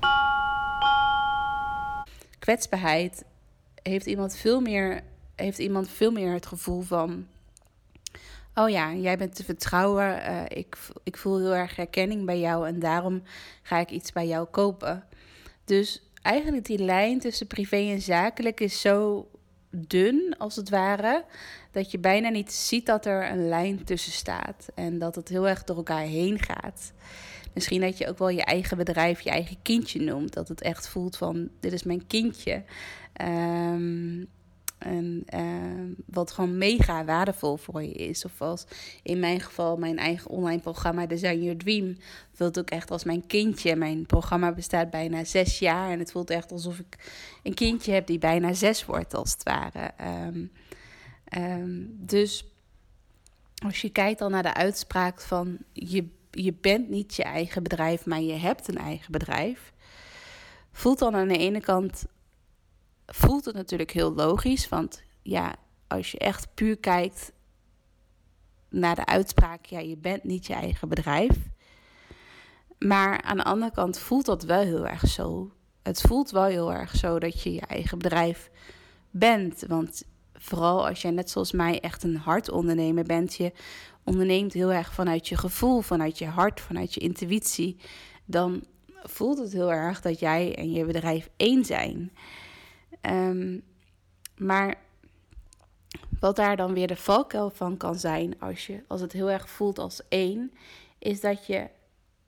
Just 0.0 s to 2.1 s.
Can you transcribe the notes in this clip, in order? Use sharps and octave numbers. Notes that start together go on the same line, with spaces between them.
G#5 C#6 F6 F#7
G#5 C#6 F6 G7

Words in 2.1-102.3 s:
kwetsbaarheid, heeft iemand veel meer, heeft iemand veel meer het gevoel van. Oh ja, jij bent te vertrouwen. Uh, ik, ik voel heel erg herkenning bij jou en daarom ga ik iets bij jou kopen. Dus eigenlijk die lijn tussen privé en zakelijk is zo dun, als het ware, dat je bijna niet ziet dat er een lijn tussen staat en dat het heel erg door elkaar heen gaat. Misschien dat je ook wel je eigen bedrijf je eigen kindje noemt. Dat het echt voelt van, dit is mijn kindje. Um, en uh, wat gewoon mega waardevol voor je is. Of als in mijn geval mijn eigen online programma Design Your Dream. Voelt ook echt als mijn kindje. Mijn programma bestaat bijna zes jaar. En het voelt echt alsof ik een kindje heb die bijna zes wordt als het ware. Um, um, dus als je kijkt dan naar de uitspraak van je, je bent niet je eigen bedrijf, maar je hebt een eigen bedrijf. Voelt dan aan de ene kant voelt het natuurlijk heel logisch. Want ja, als je echt puur kijkt naar de uitspraak, ja, je bent niet je eigen bedrijf. Maar aan de andere kant voelt dat wel heel erg zo. Het voelt wel heel erg zo dat je je eigen bedrijf bent. Want vooral als jij net zoals mij echt een hart ondernemer bent, je onderneemt heel erg vanuit je gevoel, vanuit je hart, vanuit je intuïtie, dan voelt het heel erg dat jij en je bedrijf één zijn. Um, maar wat daar dan weer de valkuil van kan zijn, als, je, als het heel erg voelt als één, is dat je